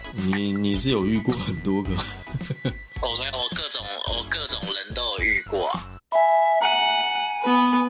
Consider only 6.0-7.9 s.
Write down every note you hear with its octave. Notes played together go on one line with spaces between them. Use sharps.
E5 G#5 B5
F#5 G#5 A#5
B3 B4